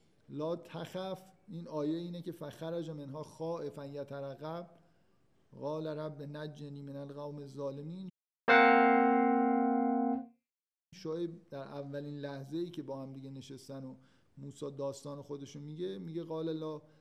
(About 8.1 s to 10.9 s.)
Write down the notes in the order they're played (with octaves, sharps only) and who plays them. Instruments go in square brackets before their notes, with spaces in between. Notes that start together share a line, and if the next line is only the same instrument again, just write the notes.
[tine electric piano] A#3 C4 C5 F5 F#5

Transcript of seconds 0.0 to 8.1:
لا تخف این آیه اینه که فخرج منها خائفا یترقب. قال رب نجنی من القوم الظالمین.